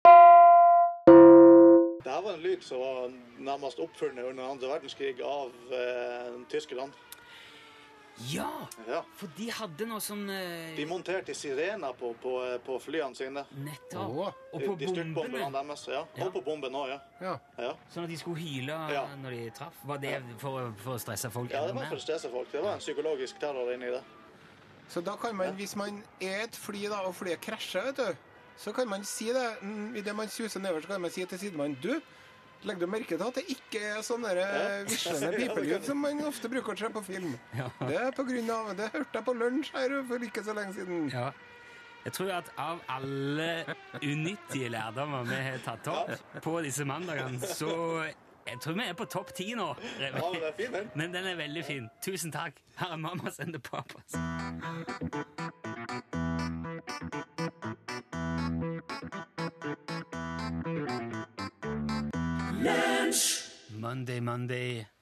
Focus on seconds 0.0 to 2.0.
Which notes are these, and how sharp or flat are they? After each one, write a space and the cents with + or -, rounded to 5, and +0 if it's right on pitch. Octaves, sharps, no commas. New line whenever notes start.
F5 -15 C6 -40
E4 +35 C5 +0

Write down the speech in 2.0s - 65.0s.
Det her var en lyd som var nærmest oppfunnet under andre verdenskrig av eh, tyskerne. Ja! Ja. For de hadde noe sånn eh, De monterte sirener på, på, på flyene sine. Nettopp. Oh. Og på de de bombene. deres. Ja. Ja. Og på bomben òg, ja. Ja. ja. Sånn at de skulle hyle Ja. når de traff. Var det for, å- for å stresse folk Ja, det var for å stresse folk. Det var en psykologisk terror inni det. Så da kan man, hvis man er et fly da, og flyet krasjer, vet du, så kan man si det. Mm, Idet man suser nedover, så kan man si til sidemannen Du, legger du merke til at det ikke er sånn eh, vislende pipelyd som man ofte bruker å se på film? Ja. Det er på grunn av Det hørte jeg på lunsj her for ikke så lenge siden. Ja. Jeg tror at av alle unyttige lærdommer vi har tatt opp på disse mandagene, så jeg tror vi er på topp ti nå. Remi. Ja, men er fin, den. Men den er veldig fin. Tusen takk. Her er mamma the Papas. Monday, Monday.